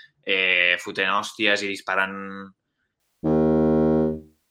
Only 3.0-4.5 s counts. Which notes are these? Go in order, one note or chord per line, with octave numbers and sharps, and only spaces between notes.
D#2